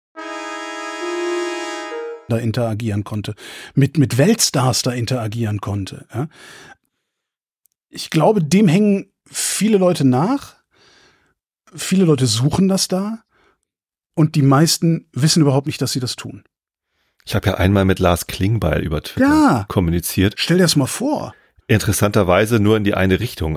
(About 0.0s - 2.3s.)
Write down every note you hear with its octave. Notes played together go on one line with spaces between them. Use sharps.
D#4 E4 G#4
F4
A#4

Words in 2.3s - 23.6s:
da interagieren konnte, mit, mit Weltstars da interagieren konnte. Ja. Ich glaube, dem hängen viele Leute nach. Viele Leute suchen das da. Und die meisten wissen überhaupt nicht, dass sie das tun. Ich habe ja einmal mit Lars Klingbeil über Twitter Ja. kommuniziert. Stell dir das mal vor. Interessanterweise nur in die eine Richtung.